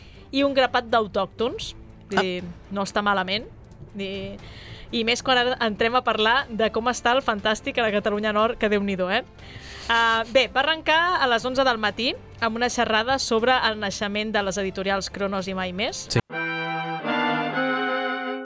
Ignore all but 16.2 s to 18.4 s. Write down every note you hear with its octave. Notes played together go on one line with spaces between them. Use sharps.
E3 G5
D#3 A#3 B3 D4 F5 A5
C4 G#4 F#5